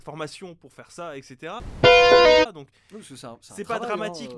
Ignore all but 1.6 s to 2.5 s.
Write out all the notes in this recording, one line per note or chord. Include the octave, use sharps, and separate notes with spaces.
F4 B4
B4
D#4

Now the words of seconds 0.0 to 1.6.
de formation pour faire ça, etc.